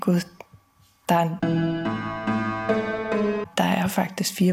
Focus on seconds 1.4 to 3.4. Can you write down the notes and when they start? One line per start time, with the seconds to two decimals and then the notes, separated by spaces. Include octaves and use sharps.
1.43 E3
1.85 A2
2.27 A2
2.69 A3
3.12 G#3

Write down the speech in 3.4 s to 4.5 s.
der er faktisk fire